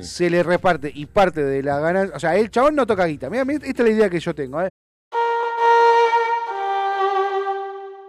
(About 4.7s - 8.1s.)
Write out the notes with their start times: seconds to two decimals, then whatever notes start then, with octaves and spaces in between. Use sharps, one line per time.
5.14 A#4
5.60 A#4
6.53 G4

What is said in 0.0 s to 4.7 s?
se le reparte y parte de la ganancia, o sea, el chabón no toca guita. Mira, esta es la idea que yo tengo, ¿eh?